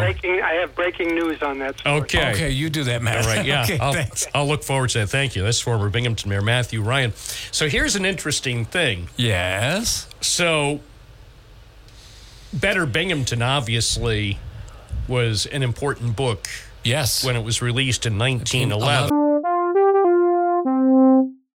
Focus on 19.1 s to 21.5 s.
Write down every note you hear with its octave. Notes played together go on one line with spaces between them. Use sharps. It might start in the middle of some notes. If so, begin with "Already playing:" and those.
Already playing: D4
F4
G4
G4
F4
C4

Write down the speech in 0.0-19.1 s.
Breaking, I have breaking news on that. Story. Okay. Okay, you do that, Matt. All right, yeah. Okay, I'll, thanks. I'll look forward to that. Thank you. That's former Binghamton Mayor Matthew Ryan. So here's an interesting thing. Yes. So, Better Binghamton obviously was an important book. Yes. When it was released in 1911.